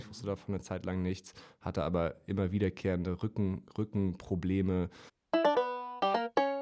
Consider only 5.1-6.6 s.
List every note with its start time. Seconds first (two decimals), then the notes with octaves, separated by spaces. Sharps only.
5.33 E4 E5
5.45 D4 D5
5.57 B3 B4
6.02 G3 G4
6.14 A#3 A#4
6.37 C#4 C#5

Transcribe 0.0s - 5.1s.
Ich wusste davon eine Zeit lang nichts, hatte aber immer wiederkehrende Rücken, Rückenprobleme,